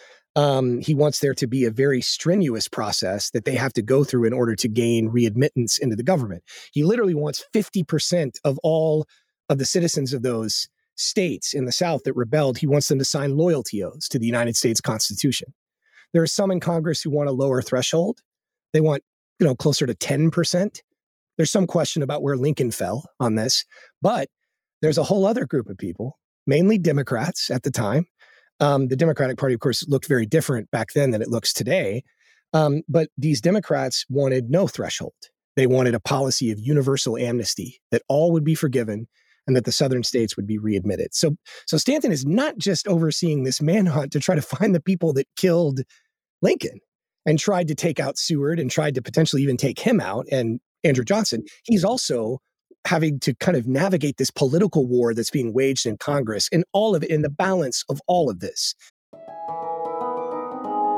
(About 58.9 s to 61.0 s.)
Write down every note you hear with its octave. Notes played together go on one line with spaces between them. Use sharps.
E5
G#5
E3
A#4
E4
B3
D6
D#4
C4
G#3
A5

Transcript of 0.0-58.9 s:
Um, he wants there to be a very strenuous process that they have to go through in order to gain readmittance into the government. He literally wants 50% of all of the citizens of those states in the South that rebelled, he wants them to sign loyalty oaths to the United States Constitution. There are some in Congress who want a lower threshold. They want, you know, closer to 10%. There's some question about where Lincoln fell on this, but there's a whole other group of people, mainly Democrats at the time, um, the Democratic Party, of course, looked very different back then than it looks today. Um, but these Democrats wanted no threshold. They wanted a policy of universal amnesty that all would be forgiven and that the southern states would be readmitted. So, so Stanton is not just overseeing this manhunt to try to find the people that killed Lincoln and tried to take out Seward and tried to potentially even take him out and Andrew Johnson. He's also having to kind of navigate this political war that's being waged in Congress. And all of it, in the balance of all of this,